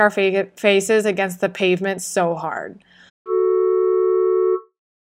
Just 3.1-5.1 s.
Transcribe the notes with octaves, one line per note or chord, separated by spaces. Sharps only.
F#4 A4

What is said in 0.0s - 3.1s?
our faces against the pavement so hard.